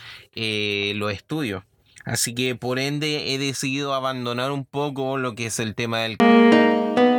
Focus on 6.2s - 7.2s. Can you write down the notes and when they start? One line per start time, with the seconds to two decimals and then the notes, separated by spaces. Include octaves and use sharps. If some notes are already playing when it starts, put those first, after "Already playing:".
Already playing: G#3 A#3
6.52 D#4
6.97 B3